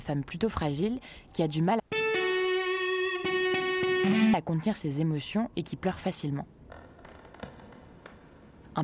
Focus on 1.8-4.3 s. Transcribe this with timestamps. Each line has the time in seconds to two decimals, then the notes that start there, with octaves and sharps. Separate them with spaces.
1.93 A4
2.14 F#4
3.25 F#4
3.54 F#4
3.83 F#4
4.04 G3
4.13 A3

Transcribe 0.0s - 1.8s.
femme plutôt fragile, qui a du mal